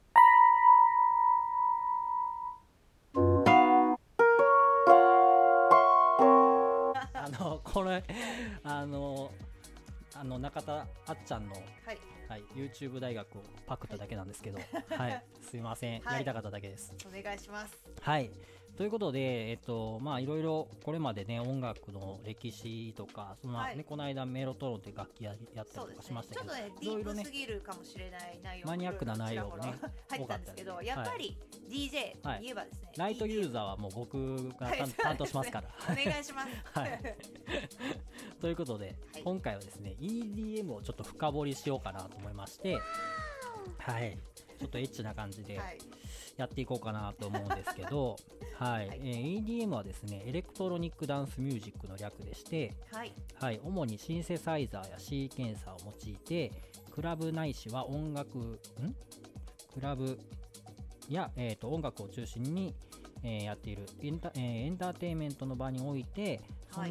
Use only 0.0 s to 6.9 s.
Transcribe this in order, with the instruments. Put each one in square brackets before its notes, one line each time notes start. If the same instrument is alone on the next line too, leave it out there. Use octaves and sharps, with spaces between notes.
[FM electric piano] A#5 B5
[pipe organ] F#2 F4 [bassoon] B2
[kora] B3 F5 [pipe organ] D#4 [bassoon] F#4
[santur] A#4
C#5
F4 C#5 F5 F#5
E5 C6 C#6
C4 A#4 C#5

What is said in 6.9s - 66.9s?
あのこれあのあの中田あっちゃんのはい はい、YouTube 大学をパクっただけなんですけど、はい、すいません、はい。やりたかっただけです。お願いします。はい、ということで、えっと、まあ、いろいろこれまでね、音楽の歴史とか、その、はい。ね、この間メロトロンって楽器ややったりとかしまし。たけど、ちょっとねデいろいろねィープす、ぎるかもしれない内容マニアックな内容もね入ってたんですけど、やっぱり DJ とい。えばですね、ライトユーザーはもう僕が担 担当しますから。お願いします。はい。ということで、はい。今回はですね EDM をちょっと深掘りしようかなと思いまして はい。ちょっとエッチな感じではい。やっていこうかなと思うんですけど、はい。はい。えー EDM はですねエレクトロニックダンスミュージックの略でして、はい。はい、主にシンセサイザーやシーケンサーを用いてクラブないしは音楽ん？クラブや、えー、と音楽を中心に、えーやっているエンタ,、えーエンターテインメントの場においてそはい。